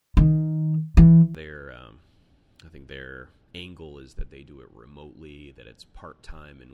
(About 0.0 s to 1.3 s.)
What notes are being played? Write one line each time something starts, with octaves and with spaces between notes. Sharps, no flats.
D#3
E3